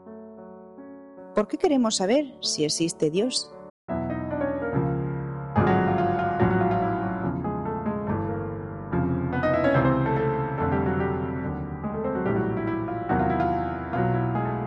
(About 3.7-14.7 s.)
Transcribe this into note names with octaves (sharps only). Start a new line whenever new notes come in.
E2 B2 F#3 E4 E5
D#4 D#5
D4 D5
C#4 C#5
A#3 A#4
C#2 C#3 F3
G#1 G2 D3 F3 G#3 G#4
F#3 F#4
F4
F4
F4
A1 G#2 F3 F#3 F#4
F#3 F#4
F4
F4
E4
F#3 F#4
E2 C#3 F3
G#3 G#4
A3 A4
G#3 G#4
G1 G2 E3 A3 A4
A#3 A#4
F1 F2 C#3 F3
B3 B4
D#4 D#5
E4 E5
C#4 C#5
C#2 C3 E3 C4 C5
C4 C5
A3 A4
A3 A4
F1 F2 D3 A3 A4
G3 G4
F#3 F#4
G3 G4
D#2 D3 F#3
G#3 G#4
A3 A4
C4 C5
F#3 F#4
A#1 A2 E3 G3 G4
F#3 F#4
E4
E4
F4
E2 C3 D#3 F#3 F#4
F4
E4
F4
B1 B2 F#3 F4
E4
G#3 G#4
A3 A4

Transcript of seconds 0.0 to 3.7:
¿Por qué queremos saber si existe Dios?